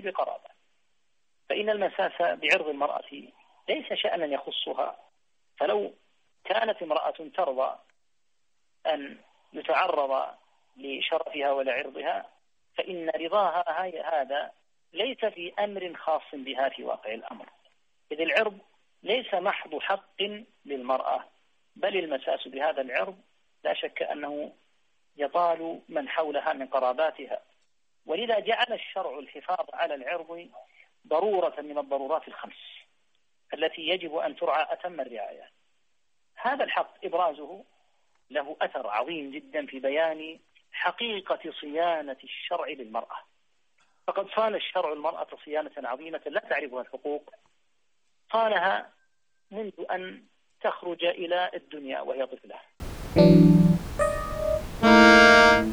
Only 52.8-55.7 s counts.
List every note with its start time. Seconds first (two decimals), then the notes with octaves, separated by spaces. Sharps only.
53.16 E3 F#3 D4
53.99 D5 D#5
54.83 A3 A#3 D#4 E4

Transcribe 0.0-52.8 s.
بقرابة. فإن المساس بعرض المرأة ليس شأنا يخصها فلو كانت امرأة ترضى أن يتعرض لشرفها ولعرضها فإن رضاها هذا ليس في أمر خاص بها في واقع الأمر. إذ العرض ليس محض حق للمرأة بل المساس بهذا العرض لا شك أنه يطال من حولها من قراباتها. ولذا جعل الشرع الحفاظ على العرض ضرورة من الضرورات الخمس التي يجب أن ترعى أتم الرعاية. هذا الحق إبرازه له أثر عظيم جدا في بيان حقيقة صيانة الشرع للمرأة. فقد صان الشرع المرأة صيانة عظيمة لا تعرفها الحقوق. صانها منذ أن تخرج إلى الدنيا وهي طفلة